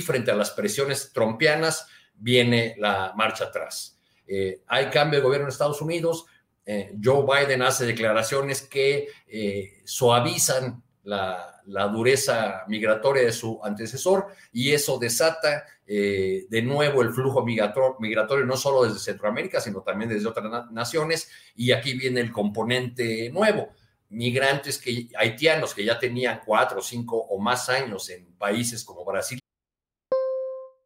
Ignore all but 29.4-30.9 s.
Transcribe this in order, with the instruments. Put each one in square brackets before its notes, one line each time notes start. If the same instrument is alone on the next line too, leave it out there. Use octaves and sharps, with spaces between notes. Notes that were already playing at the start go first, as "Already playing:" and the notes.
[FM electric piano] C5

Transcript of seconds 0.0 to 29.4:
frente a las presiones trompianas, viene la marcha atrás. Eh, hay cambio de gobierno en Estados Unidos. Eh, Joe Biden hace declaraciones que eh, suavizan la, dureza migratoria de su antecesor y eso desata de nuevo el flujo migratorio no solo desde Centroamérica, sino también desde otras naciones. Y aquí viene el componente nuevo migrantes que, haitianos que ya tenían cuatro, cinco o más años en países como Brasil